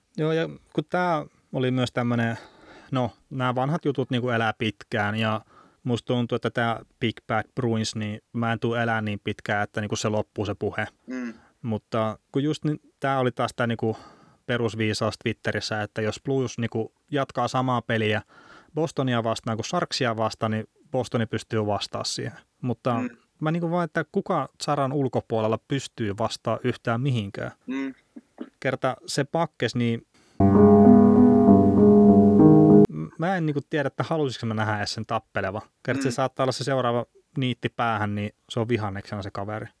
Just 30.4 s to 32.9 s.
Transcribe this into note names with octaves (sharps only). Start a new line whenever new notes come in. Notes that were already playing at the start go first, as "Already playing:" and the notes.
Already playing: G2
G#3
B3
B3
G2
G#3
G2
D#3
G#3